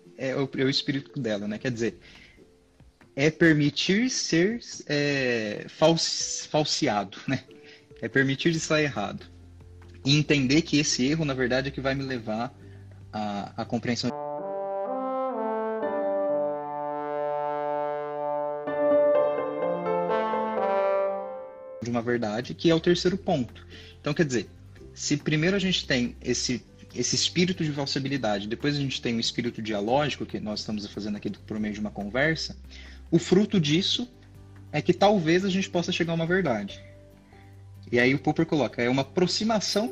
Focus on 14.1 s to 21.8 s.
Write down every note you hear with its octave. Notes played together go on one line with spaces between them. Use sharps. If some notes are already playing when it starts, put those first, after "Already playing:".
Already playing: D3
G3
C4
A3
G3 D4 D5
D3
D3 D4 D5
D4 D5
D3 C5
C5
F3 C5
A4
A3 C5
C5
G3 C5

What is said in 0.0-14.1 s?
é, o, é o espírito dela, né? Quer dizer, é permitir ser é, falseado, né? É permitir estar errado. E entender que esse erro, na verdade, é que vai me levar à, à compreensão